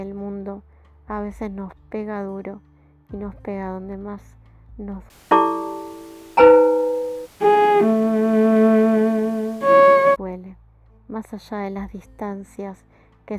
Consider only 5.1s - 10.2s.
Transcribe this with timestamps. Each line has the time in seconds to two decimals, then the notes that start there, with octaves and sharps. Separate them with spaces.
5.31 E4 G4 A4 D5 A5 D6
6.37 D#4 B4 C5 G#5 A#5
7.43 G#4
7.86 A3
9.65 C#5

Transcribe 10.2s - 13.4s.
duele, más allá de las distancias que